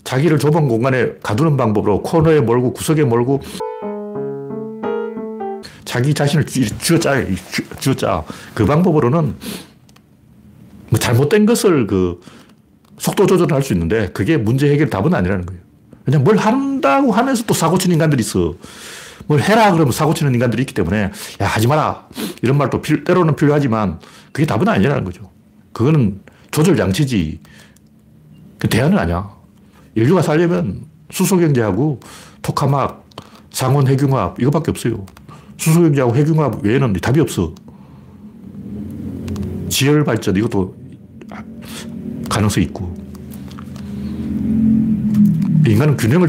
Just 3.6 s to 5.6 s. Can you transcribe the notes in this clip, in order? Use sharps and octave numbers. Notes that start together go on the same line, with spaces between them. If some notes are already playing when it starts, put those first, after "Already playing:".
Already playing: A4 B4
G#3
C#3
A3
A3 G#4 A#4
A3
G4